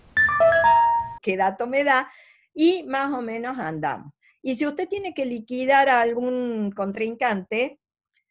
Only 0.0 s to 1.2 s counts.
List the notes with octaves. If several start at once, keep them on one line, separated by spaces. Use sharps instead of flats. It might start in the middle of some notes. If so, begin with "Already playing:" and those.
A6
D6
E5
G#6
A#5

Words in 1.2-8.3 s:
qué dato me da, y más o menos andamos. Y si usted tiene que liquidar a algún contrincante,